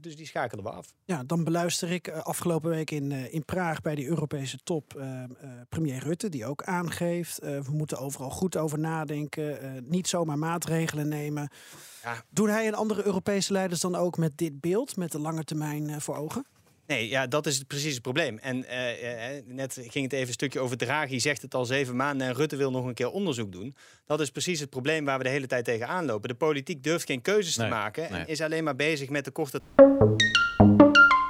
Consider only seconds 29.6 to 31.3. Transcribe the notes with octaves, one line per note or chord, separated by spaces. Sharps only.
C#4
A2
A#6
F6
G#2
D4
F6
C6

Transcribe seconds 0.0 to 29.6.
Dus die schakelen we af. Ja, dan beluister ik uh, afgelopen week in, uh, in Praag bij die Europese top premier Rutte, die ook aangeeft: we moeten overal goed over nadenken, niet zomaar maatregelen nemen. Ja. Doen hij en andere Europese leiders dan ook met dit beeld, met de lange termijn voor ogen? Nee, ja, dat is precies het probleem. En uh, net ging het even een stukje over Draghi, zegt het al zeven maanden en Rutte wil nog een keer onderzoek doen. Dat is precies het probleem waar we de hele tijd tegenaan lopen. De politiek durft geen keuzes te maken en is alleen maar bezig met de korte